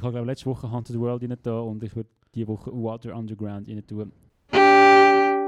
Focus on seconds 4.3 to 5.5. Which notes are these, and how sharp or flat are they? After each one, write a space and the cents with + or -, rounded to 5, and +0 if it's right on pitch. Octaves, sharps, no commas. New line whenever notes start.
D4 -40 G4 +0